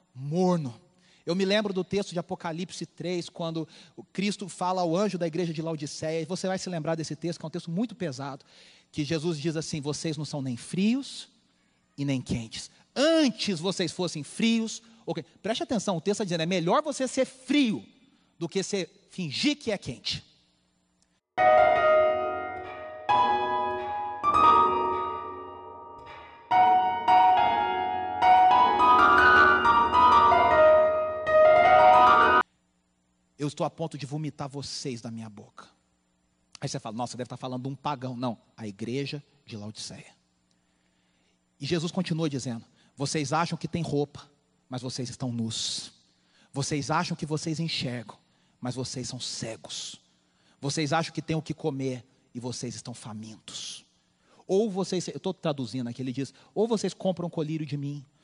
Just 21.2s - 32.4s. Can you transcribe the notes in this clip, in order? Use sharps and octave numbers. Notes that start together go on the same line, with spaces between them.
D#5 F#5
F5
D#5
G#5 B5
D6
D#6
A#5 D6
F#5 A#5
F#5 A#5
F5 G#5
F#5 A#5
G#5 B5
B5 D#6
D6 F6
D#6 F#6
D6 F6
A#5 D6
B5 D#6
A#5 D6
F5
D#5
D#5
F5
F5
D#5 F#5
F#5 A#5
B5 D#6
D6 F6
D#6 F#6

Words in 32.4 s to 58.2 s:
Eu estou a ponto de vomitar vocês da minha boca. Aí você fala: Nossa, deve estar falando de um pagão. Não, a igreja de Laodiceia. E Jesus continua dizendo: Vocês acham que tem roupa, mas vocês estão nus. Vocês acham que vocês enxergam, mas vocês são cegos. Vocês acham que tem o que comer e vocês estão famintos. Ou vocês, eu estou traduzindo aqui, ele diz: ou vocês compram colírio de mim,